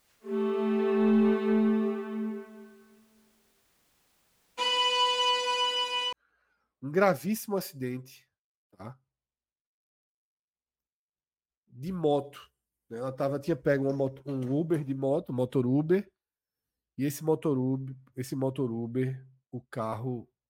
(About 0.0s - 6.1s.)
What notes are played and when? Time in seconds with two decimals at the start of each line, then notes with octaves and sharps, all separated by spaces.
0.24 A3 G4
4.58 B4 B5